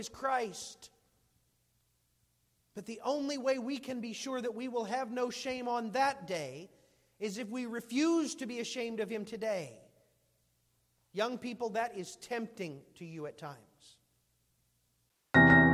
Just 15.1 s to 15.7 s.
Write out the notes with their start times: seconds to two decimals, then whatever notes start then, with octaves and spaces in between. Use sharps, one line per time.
15.34 E2 C3 E3 A#6
15.50 A#6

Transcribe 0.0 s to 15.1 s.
is Christ. But the only way we can be sure that we will have no shame on that day is if we refuse to be ashamed of him today. Young people, that is tempting to you at times.